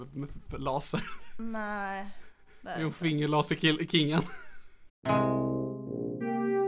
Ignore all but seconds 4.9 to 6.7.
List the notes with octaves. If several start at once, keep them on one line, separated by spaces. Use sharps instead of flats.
C2 C3 G#3
A#1
A#3 G4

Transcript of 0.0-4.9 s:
med, med laser? Nej. Det är, inte. fingerlaserkingen.